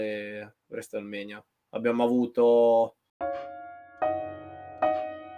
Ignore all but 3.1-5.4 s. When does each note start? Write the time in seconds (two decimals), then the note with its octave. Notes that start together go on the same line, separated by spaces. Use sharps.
3.21 C#5 F5
4.02 D#5 F#5
4.82 D#5 F#5